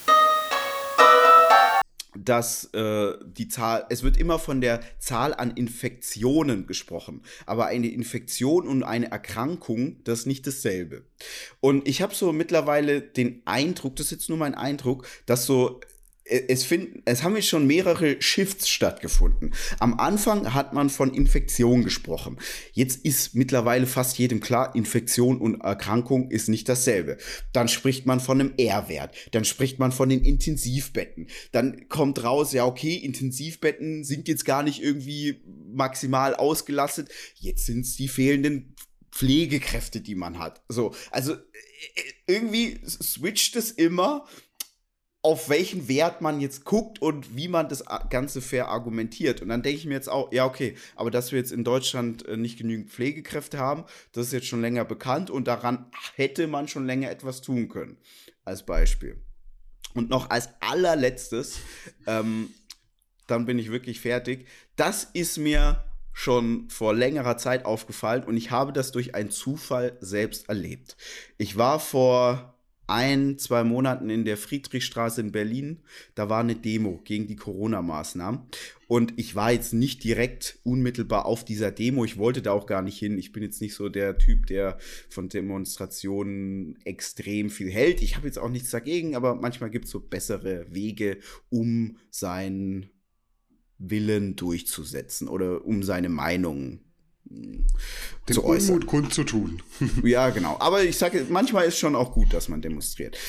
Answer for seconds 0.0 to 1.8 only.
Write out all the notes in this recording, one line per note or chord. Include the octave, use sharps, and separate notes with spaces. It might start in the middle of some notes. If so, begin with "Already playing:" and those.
D#5
C#5 C#6
B4 D#5 E5 D6
E5
C#5 F5 G5 A5